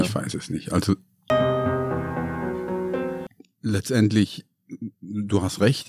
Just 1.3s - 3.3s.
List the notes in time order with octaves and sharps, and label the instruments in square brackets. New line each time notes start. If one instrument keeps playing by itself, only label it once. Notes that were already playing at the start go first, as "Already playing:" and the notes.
Already playing: [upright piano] E1 C3 [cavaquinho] D#5
[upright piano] C3
C3
E2
E2
F#3
F#3
C4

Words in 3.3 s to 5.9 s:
letztendlich, du hast recht.